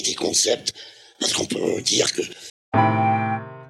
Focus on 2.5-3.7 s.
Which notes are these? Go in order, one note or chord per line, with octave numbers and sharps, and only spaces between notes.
A2 C3 D#3 G5 B5